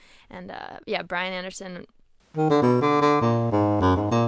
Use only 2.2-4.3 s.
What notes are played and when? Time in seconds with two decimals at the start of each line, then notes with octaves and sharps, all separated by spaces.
2.37 D#3
2.50 D3
2.62 B2
2.81 D3
3.01 D3
3.21 A#2
3.52 G#2
3.81 F#2
3.96 G#2
4.11 A#2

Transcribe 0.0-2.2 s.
and uh, yeah, Brian Anderson,